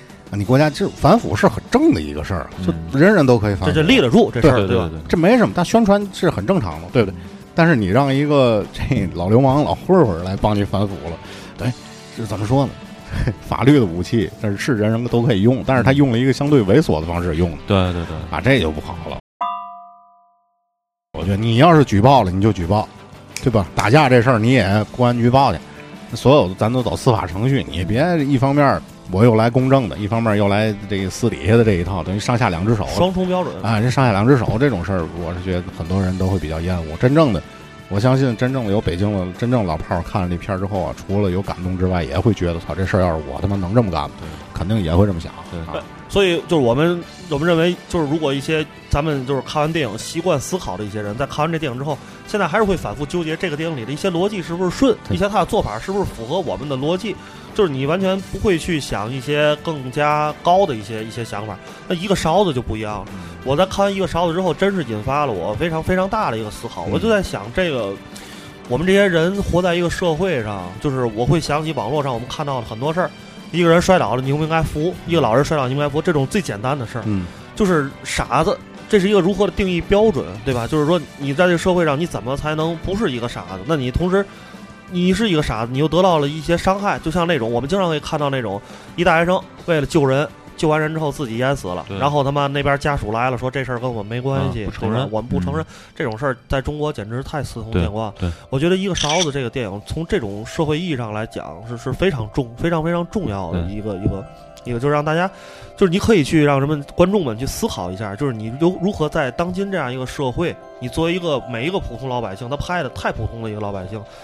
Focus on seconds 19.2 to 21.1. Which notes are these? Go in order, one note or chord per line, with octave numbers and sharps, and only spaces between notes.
F5 B5 D6 D#6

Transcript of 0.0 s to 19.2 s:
你国家就反腐是很正的一个事儿，就人人都可以反腐，这这立得住这事儿，对吧？这没什么，但宣传是很正常的，对不对？但是你让一个这老流氓、老混混来帮你反腐了，对，这怎么说呢？法律的武器，但是人人都可以用，但是他用了一个相对猥琐的方式用，对对对，啊，这就不好了。